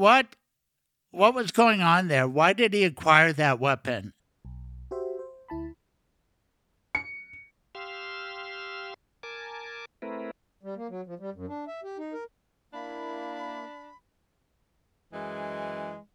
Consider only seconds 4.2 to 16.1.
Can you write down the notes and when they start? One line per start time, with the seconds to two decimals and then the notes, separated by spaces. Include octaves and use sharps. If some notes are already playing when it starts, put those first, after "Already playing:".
4.45 B1
4.91 F#4 G4 C5 E5
5.19 C5
5.48 D2 E4 A5 B5
6.95 C#7
7.75 G4 F5 C6 E6 F6
9.23 A#4 G#5 A5 D6
10.02 A3 C4 E4 A#4 B4
10.63 G3
10.76 A#3
10.89 F#3
11.07 F3
11.19 G3
11.34 F#2
11.48 D4
11.68 E5
11.83 G4
11.98 D#4
12.13 A#4
12.73 A#3 D4 E4 B5
15.12 F#2 E3 G#3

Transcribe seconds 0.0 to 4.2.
what, what was going on there? Why did he acquire that weapon?